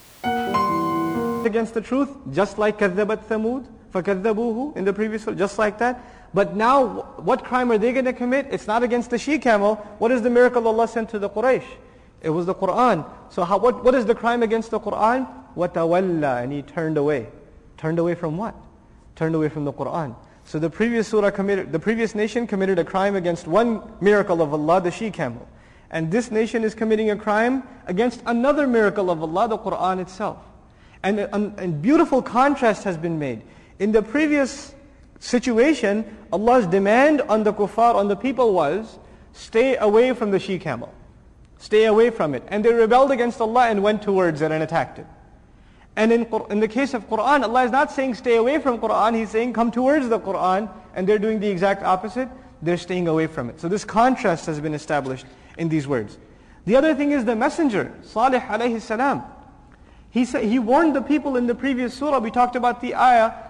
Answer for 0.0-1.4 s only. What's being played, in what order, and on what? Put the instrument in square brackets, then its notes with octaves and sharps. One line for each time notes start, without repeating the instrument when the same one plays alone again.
[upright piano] A#3 [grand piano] F#5
[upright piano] G3
[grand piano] C6
[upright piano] E3
E3
A#3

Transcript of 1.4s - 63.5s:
against the truth, just like كَذَّبَتْ ثَمُودَ فَكَذَّبُوهُ in the previous surah, just like that. But now, what crime are they going to commit? It's not against the she-camel. What is the miracle Allah sent to the Quraysh? It was the Qur'an. So how, what, what is the crime against the Qur'an? وَتَوَلَّى And he turned away. Turned away from what? Turned away from the Qur'an. So the previous surah committed, the previous nation committed a crime against one miracle of Allah, the she-camel. And this nation is committing a crime against another miracle of Allah, the Qur'an itself. And um, a, a beautiful contrast has been made. In the previous situation, Allah's demand on the kuffar, on the people was, stay away from the she-camel. Stay away from it. And they rebelled against Allah and went towards it and attacked it. And in, in the case of Qur'an, Allah is not saying stay away from Qur'an, He's saying come towards the Qur'an, and they're doing the exact opposite. They're staying away from it. So this contrast has been established in these words. The other thing is the messenger, Salih alayhi salam. He, said, he warned the people in the previous surah, we talked about the ayah,